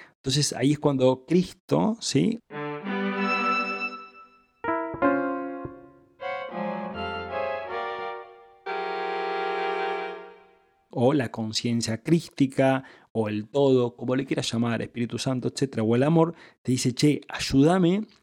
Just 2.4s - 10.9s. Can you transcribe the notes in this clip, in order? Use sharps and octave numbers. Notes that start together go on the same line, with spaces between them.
D3
G3 B3 D5
E6
E4 A#4
C#4 F4 C5
C5 C#5 F5 F#5 B5
F3 F#3 G#3 C5 D5 G#5
F2 G3 A4 F5 F6
G#4 C5 C#5 E5 G#5
F#4 A#4 D5 F5 G5
F3 F#3 E4 G4 G#4 A#4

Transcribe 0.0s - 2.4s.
entonces ahí es cuando Cristo, ¿sí?